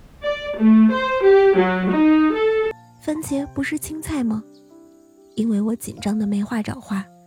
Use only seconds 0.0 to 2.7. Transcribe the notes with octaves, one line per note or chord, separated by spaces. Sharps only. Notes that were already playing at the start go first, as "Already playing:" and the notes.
D5
A3
C5
G4
F#3
D#4
A4